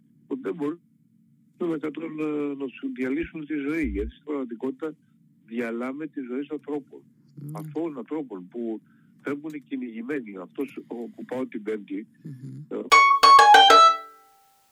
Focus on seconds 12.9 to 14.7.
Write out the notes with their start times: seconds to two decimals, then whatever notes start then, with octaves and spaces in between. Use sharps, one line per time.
12.92 C#6
13.23 C#6
13.39 G#5
13.54 G5
13.70 E5